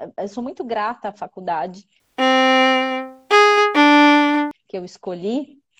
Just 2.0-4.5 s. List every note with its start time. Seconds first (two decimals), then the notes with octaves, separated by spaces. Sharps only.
2.19 C4
3.30 G#4
3.75 D4